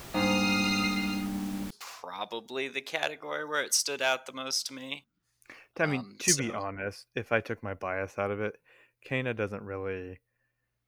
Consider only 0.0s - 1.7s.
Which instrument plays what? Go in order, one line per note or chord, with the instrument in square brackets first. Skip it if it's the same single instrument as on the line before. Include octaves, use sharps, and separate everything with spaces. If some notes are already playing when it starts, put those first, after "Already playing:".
[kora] G#2 [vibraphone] G3 A#3 D4 [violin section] D#6 F6 C7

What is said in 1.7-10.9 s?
probably the category where it stood out the most to me. I mean, Um, to be honest, if I took my bias out of it, Kena doesn't really.